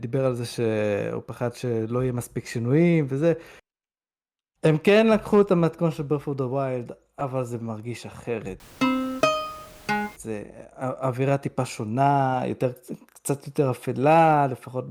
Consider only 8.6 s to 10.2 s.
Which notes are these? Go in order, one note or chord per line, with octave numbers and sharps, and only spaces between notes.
C4
D#5
G#3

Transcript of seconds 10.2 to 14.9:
זה אווירה טיפה שונה יותר קצת יותר אפלה לפחות